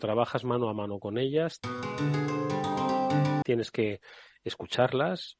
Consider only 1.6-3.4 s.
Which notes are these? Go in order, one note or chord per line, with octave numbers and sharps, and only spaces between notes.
B2
G#3
D3
G#4
C5
G3
D#4
C4
G4
D3
G3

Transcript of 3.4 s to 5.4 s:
¿Tienes que escucharlas?